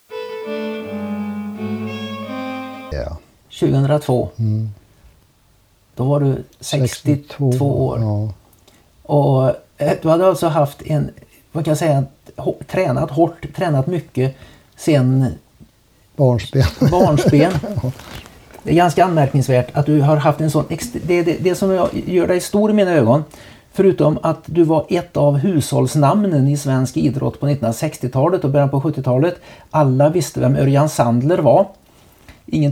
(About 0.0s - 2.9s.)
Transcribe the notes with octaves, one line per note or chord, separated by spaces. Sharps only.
A4 B4
A3 D4
G2 G#3
G#2 A3 F#4
C#5
C4 D#5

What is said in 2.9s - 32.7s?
ja. 2002. Mm. Då var du 62, år. Ja. Och du hade alltså haft en, vad kan jag säga, tränat hårt, tränat mycket sen Barnspel. barnsben. Det är ganska anmärkningsvärt att du har haft en sån... Det, det, det som jag- gör dig stor i mina ögon, förutom att du var ett av hushållsnamnen i svensk idrott på 1960-talet och början på 70-talet. Alla visste vem Örjan Sandler var. Ingen